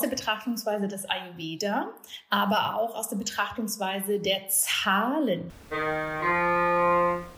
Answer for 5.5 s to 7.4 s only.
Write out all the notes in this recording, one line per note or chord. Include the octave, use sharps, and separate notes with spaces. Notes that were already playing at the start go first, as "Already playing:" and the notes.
D#3
F3